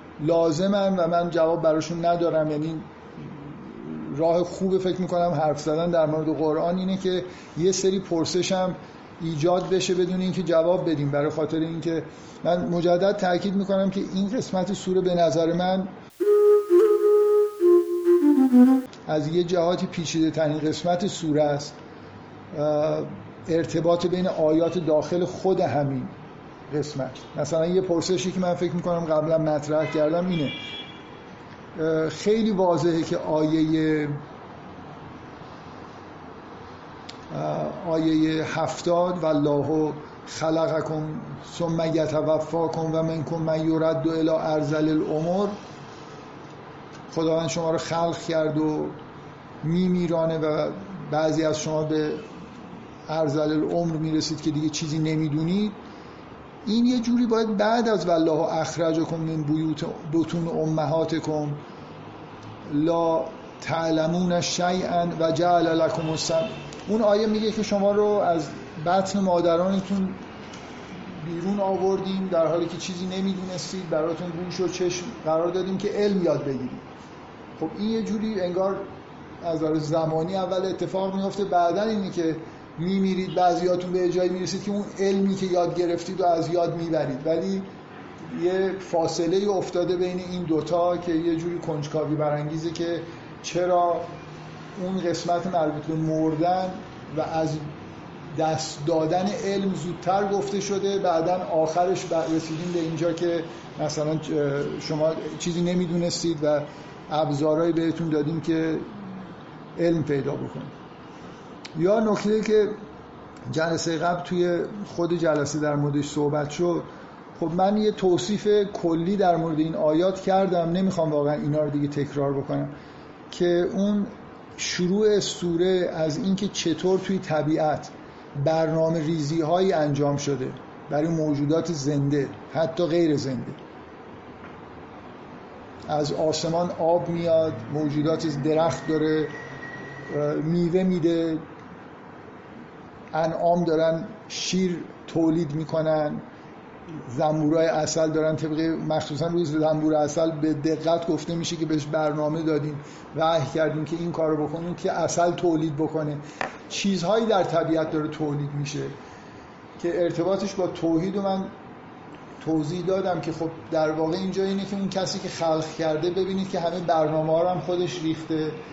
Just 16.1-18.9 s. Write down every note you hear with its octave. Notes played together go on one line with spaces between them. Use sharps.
F4
G#4
F4
A4
G#4
G#4
F4
F4
D4
C4
B3
C4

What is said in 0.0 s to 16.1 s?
لازمن و من جواب براشون ندارم. یعنی راه خوب فکر می‌کنم حرف زدن در مورد قرآن اینه که یه سری پرسشم ایجاد بشه بدون اینکه جواب بدیم. برای خاطر اینکه من مجدد تاکید می‌کنم که این قسمت سوره به نظر من